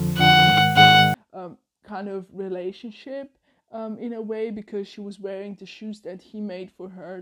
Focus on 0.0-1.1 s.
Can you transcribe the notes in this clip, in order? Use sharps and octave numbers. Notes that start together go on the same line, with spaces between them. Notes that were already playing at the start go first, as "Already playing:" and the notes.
Already playing: F2 D3 F3
F2 D3 F3 F#5
G#2 D#3 G#3
G#2 D#3 G#3 F#5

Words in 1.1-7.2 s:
um, kind of relationship um, in a way because she was wearing the shoes that he made for her.